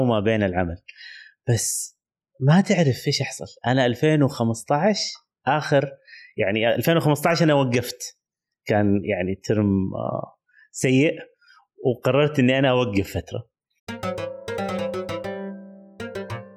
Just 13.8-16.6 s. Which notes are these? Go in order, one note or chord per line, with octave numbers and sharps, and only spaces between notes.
A#3
F#3
E3
A#3
G3
F#3
E3
F#3
E3
G3
A#3
G3
A#2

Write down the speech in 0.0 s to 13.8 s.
وما بين العمل. بس ما تعرف إيش يحصل. أنا 2015 آخر يعني 2015 أنا وقفت. كان يعني term آه، سيء وقررت إني أنا أوقف فترة.